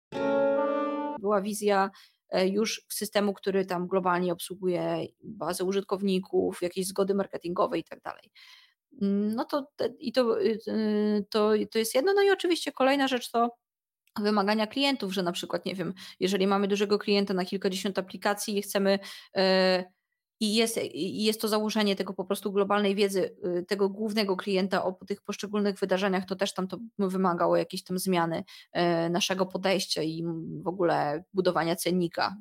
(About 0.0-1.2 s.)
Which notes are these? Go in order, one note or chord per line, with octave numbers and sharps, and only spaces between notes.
A3 C#4 A#4
D4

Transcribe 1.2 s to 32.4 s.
była wizja y, już systemu, który tam globalnie obsługuje bazę użytkowników, jakieś zgody marketingowe i tak dalej. No to, i to, y, to, to jest jedno. No i oczywiście kolejna rzecz to wymagania klientów, że na przykład, nie wiem, jeżeli mamy dużego klienta na kilkadziesiąt aplikacji i chcemy e, i jest, i jest to założenie tego po prostu globalnej wiedzy, y, tego głównego klienta o tych poszczególnych wydarzeniach, to też tam to wymagało jakiejś tam zmiany e, naszego podejścia i w ogóle budowania cennika